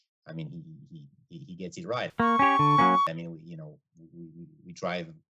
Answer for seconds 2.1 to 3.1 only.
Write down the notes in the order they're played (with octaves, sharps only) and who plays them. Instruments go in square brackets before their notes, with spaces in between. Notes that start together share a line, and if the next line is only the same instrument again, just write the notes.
[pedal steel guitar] A#3 [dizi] C#6
[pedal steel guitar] C#4 G4 C#5
D3
F#3 A#3 C#4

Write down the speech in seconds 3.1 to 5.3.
I mean, we, you know, we, we, we drive